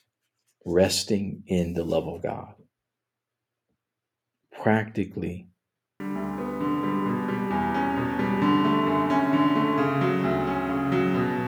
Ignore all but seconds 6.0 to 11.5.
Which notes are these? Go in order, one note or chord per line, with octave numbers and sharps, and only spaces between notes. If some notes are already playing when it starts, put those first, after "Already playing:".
Already playing: D3 G3
D2
B3
D3
G3
B2
G3
E2
C#4
B2
G3
D3
A3
F#2
C#4
D3
A3
C#3
F#3
D2
C#4
C#3
F#3
B2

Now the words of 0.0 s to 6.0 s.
resting in the love of God. Practically,